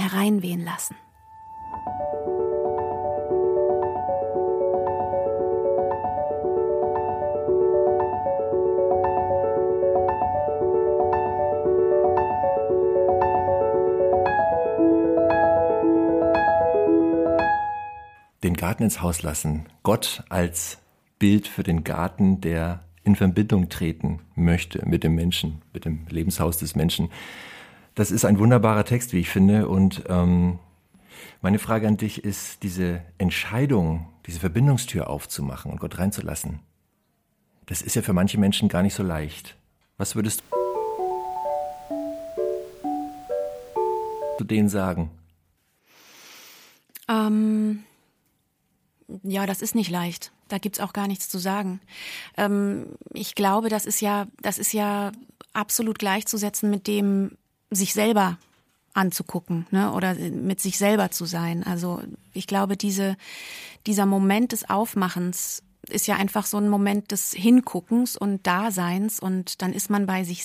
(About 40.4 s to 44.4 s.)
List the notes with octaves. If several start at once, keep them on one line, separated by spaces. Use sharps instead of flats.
F#4 B4 D5 B5
A4 A5
F#4 F#5
A5
F#5
A5
D5 F#5
D4 E5
F#4 A4 D5
D4 F#5
B4 D5
F#4 A4 A5
D5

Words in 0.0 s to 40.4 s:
hereinwehen lassen. den Garten ins Haus lassen. Gott als Bild für den Garten, der in Verbindung treten möchte mit dem Menschen, mit dem Lebenshaus des Menschen. Das ist ein wunderbarer Text, wie ich finde. Und ähm, meine Frage an dich ist, diese Entscheidung, diese Verbindungstür aufzumachen und Gott reinzulassen, das ist ja für manche Menschen gar nicht so leicht. Was würdest